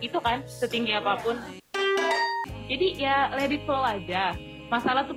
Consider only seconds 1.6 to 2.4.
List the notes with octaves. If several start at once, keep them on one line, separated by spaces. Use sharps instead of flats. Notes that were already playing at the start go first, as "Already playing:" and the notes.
G4
E4
A#5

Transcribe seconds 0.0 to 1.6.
itu kan setinggi apa pun.